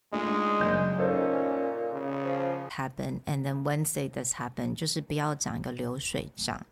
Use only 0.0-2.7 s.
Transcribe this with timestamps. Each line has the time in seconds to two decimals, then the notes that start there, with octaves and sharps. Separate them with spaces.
0.13 G#3 A3 D4 D#4 F4
0.60 F#1 G6
0.99 A#2 C#4 D#4 A4 C5
1.93 C#3
2.24 F3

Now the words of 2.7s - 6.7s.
happened, and then Wednesday this happened. 就是不要讲一个流水账.